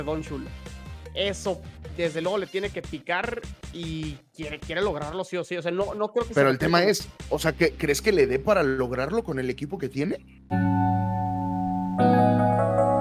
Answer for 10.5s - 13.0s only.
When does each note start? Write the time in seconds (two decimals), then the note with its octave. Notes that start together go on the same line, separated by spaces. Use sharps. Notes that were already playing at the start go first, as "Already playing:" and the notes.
Already playing: G#2 F#3 C#4 F#5 A5
11.98 A2 F#3 B3 D#4 D#5 F#5
12.13 G#5
12.18 D#5 F#5
12.39 D#5 F#5
12.53 D#5
12.59 C#5 E5
12.78 C#5 E5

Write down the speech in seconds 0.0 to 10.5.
Don Shula. Eso, desde luego, le tiene que picar y quiere, quiere lograrlo sí o sí. O sea, no, no creo que Pero el tema es, o sea, ¿que, ¿crees que le dé para lograrlo con el equipo que tiene?